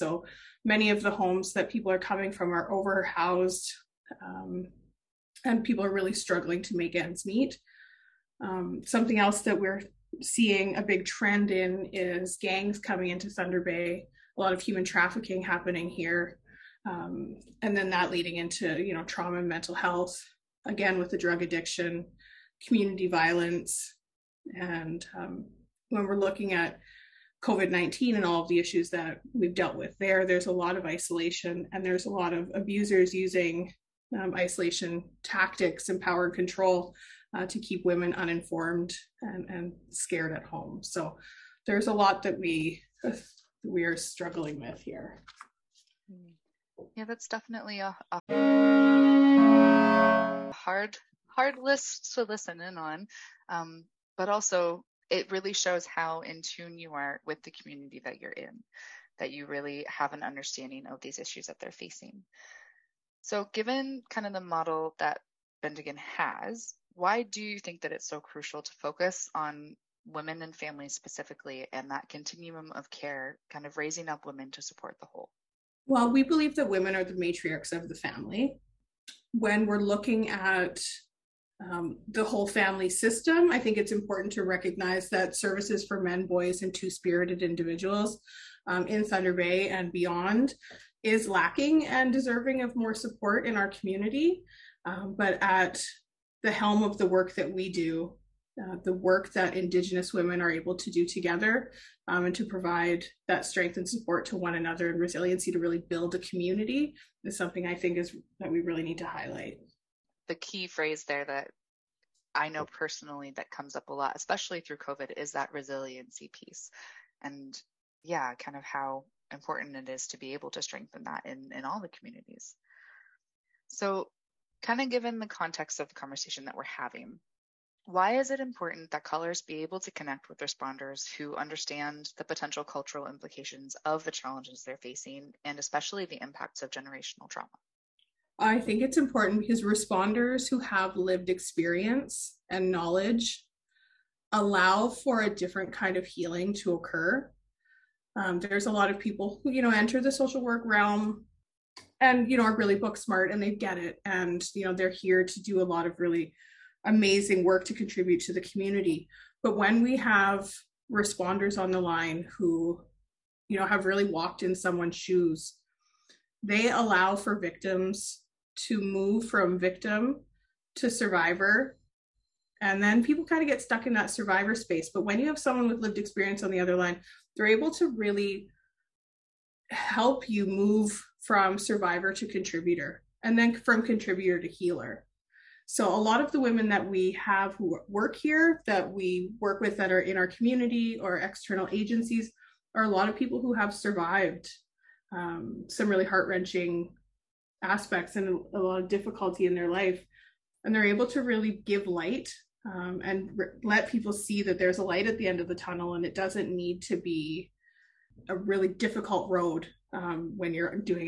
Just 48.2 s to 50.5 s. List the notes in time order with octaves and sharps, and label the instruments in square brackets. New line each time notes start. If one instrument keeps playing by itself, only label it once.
[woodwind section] G#3 A#4 [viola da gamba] C#4
[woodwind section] C#3 F#3 A3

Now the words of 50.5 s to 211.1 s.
hard hard list to listen in on. Um, but also it really shows how in tune you are with the community that you're in, that you really have an understanding of these issues that they're facing. So, given kind of the model that Biindigin has, why do you think that it's so crucial to focus on women and families specifically and that continuum of care, kind of raising up women to support the whole? Well, we believe that women are the matriarchs of the family. When we're looking at um, the whole family system. I think it's important to recognize that services for men, boys, and two spirited individuals um, in Thunder Bay and beyond is lacking and deserving of more support in our community. Um, but at the helm of the work that we do, uh, the work that Indigenous women are able to do together um, and to provide that strength and support to one another and resiliency to really build a community is something I think is that we really need to highlight the key phrase there that I know personally that comes up a lot, especially through COVID, is that resiliency piece. And yeah, kind of how important it is to be able to strengthen that in, in all the communities. So, kind of given the context of the conversation that we're having, why is it important that callers be able to connect with responders who understand the potential cultural implications of the challenges they're facing and especially the impacts of generational trauma? I think it's important because responders who have lived experience and knowledge allow for a different kind of healing to occur. Um, there's a lot of people who, you know, enter the social work realm and, you know, are really book smart and they get it. And, you know, they're here to do a lot of really amazing work to contribute to the community. But when we have responders on the line who, you know, have really walked in someone's shoes, they allow for victims to move from victim to survivor. And then people kind of get stuck in that survivor space. But when you have someone with lived experience on the other line, they're able to really help you move from survivor to contributor and then from contributor to healer. So a lot of the women that we have who work here, that we work with that are in our community or external agencies, are a lot of people who have survived um, some really heart wrenching aspects and a lot of difficulty in their life and they're able to really give light um, and re- let people see that there's a light at the end of the tunnel and it doesn't need to be a really difficult road um, when you're doing